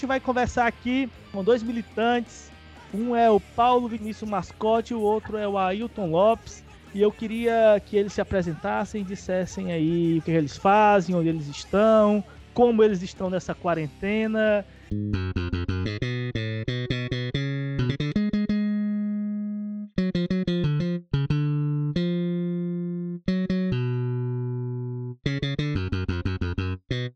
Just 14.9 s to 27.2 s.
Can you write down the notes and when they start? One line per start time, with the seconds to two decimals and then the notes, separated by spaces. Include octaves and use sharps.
14.91 G#2
15.13 F#2
15.36 F2
15.53 F2
15.68 F#2
15.85 G#2
16.02 B2
16.35 A2
16.68 B2
16.90 B2
17.11 B2
17.34 C#3
17.79 B2
17.89 C#3
18.00 D3
18.16 G#3
18.33 G#3
18.49 G#3
19.98 F#3
20.15 F3
20.30 F#3
20.47 F3
20.64 D3
20.80 F3
21.13 C#3
21.30 D3
21.96 F3
23.28 F#3
23.50 F#3
23.72 B2
25.26 C#3
25.42 C#3
25.59 D3
25.75 F#2
25.92 F#2
26.08 F2
26.25 F#2
26.41 F2
26.58 F#2
26.91 B2